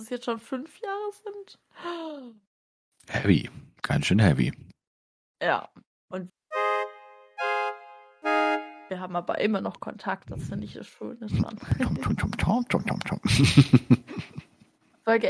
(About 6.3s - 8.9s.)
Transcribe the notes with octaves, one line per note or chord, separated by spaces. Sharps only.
G#4 C5 D#5
G#4 C5 F5 G#5
D#4 G#4 F5 G#5